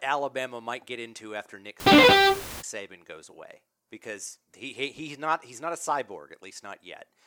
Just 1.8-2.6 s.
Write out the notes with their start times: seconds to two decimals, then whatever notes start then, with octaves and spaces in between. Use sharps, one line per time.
1.87 G4
1.92 D4
1.98 C5
2.04 B4
2.09 G4